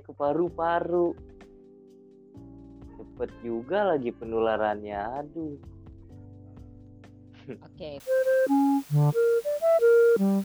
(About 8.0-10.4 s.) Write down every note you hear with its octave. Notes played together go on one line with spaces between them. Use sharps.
C5
C5
C#4
D3
A#4
D5
E5
A#4
G3